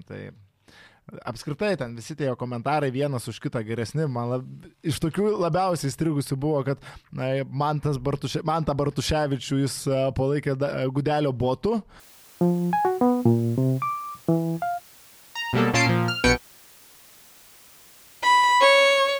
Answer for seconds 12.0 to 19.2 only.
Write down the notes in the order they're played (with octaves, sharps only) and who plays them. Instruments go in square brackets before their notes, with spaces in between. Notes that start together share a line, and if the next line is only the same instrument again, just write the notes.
[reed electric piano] F3
G#5
F#4
B3
A#2
C3
D6
E3
F5
[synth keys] A#5
B2 F#3 G3 A#3 A4
A#2 C#4 F4 A5 C7 D7
A#2 F3
F6
A#1 B2 B3 B4 G5 C#7
[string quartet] B5
C#5